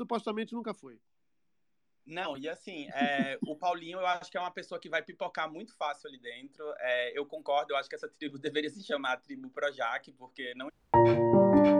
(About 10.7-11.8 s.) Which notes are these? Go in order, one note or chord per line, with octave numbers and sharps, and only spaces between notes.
A#2 A#5
A#2
G3
D4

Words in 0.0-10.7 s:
Supostamente nunca foi. Não, e assim, é, o Paulinho eu acho que é uma pessoa que vai pipocar muito fácil ali dentro. É, eu concordo, eu acho que essa tribo deveria se chamar tribo Projac, porque não